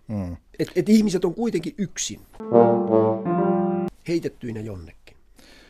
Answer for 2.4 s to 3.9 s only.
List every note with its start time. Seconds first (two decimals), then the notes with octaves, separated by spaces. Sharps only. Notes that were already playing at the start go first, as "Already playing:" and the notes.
Already playing: A3
2.52 A#2 G3
2.89 A2
3.25 F3
3.38 G3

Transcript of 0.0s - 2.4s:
Mm. Et, et ihmiset on kuitenkin yksin,